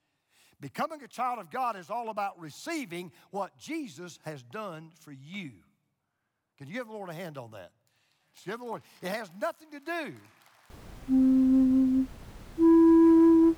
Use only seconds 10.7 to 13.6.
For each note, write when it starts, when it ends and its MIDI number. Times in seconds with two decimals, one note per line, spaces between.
11.09 12.00 60
12.59 13.48 64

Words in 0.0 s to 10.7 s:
Becoming a child of God is all about receiving what Jesus has done for you. Can you give the Lord a hand on that? give the Lord. It has nothing to do.